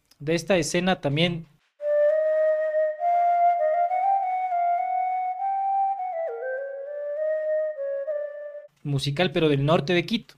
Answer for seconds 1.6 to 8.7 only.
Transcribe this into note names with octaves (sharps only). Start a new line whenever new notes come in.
D5
D#5
F5
D#5
F5
F#5
G5
G5
F#5
F#5
F5
F#5
G5
F#5
E5
A#4
C5
C#5
D5
D#5
C#5
D#5
D5